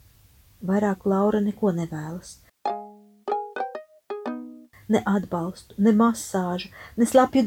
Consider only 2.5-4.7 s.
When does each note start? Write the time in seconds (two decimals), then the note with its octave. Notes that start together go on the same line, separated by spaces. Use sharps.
2.65 G#3 F5 G#5
3.28 G#4 A#4 G#5
3.56 B4 C5 G5
3.75 D#5
4.10 G#4
4.26 B3 D#4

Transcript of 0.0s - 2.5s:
Vairāk Laura neko nevēlas